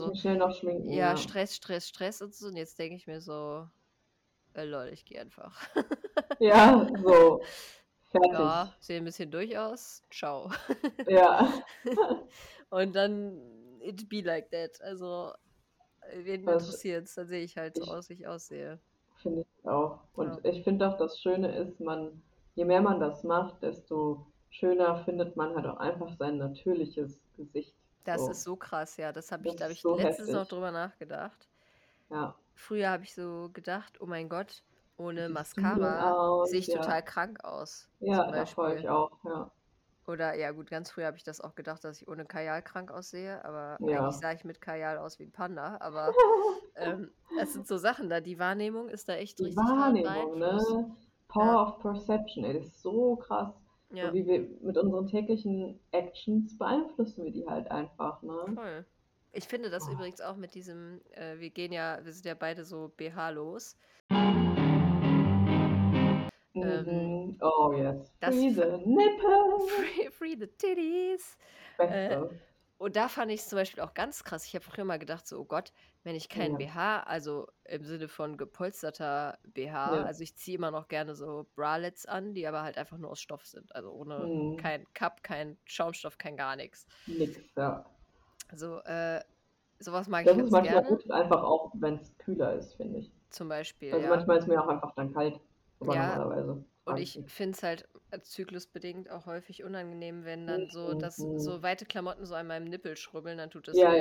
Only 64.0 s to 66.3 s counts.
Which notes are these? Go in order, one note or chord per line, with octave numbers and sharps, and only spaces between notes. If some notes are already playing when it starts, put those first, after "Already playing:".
G3 A#3 F4 G#4
F2
D#3 G3 C#4
F2
D#3 G3 C#4
G2
D#3 G3 C4 D#4
G2
D#3 G3 C4 D#4